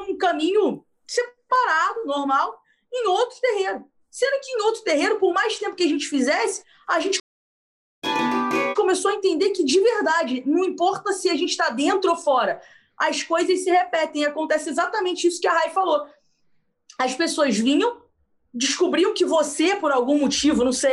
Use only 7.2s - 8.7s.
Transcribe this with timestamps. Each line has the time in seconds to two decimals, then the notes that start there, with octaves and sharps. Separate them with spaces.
8.03 D4 B4 G#5
8.15 B3 B4
8.31 G4
8.51 G4 B4 C#5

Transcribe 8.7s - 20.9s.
começou a entender que, de verdade, não importa se a gente está dentro ou fora, as coisas se repetem. Acontece exatamente isso que a Rai falou. As pessoas vinham, descobriam que você, por algum motivo, não sei,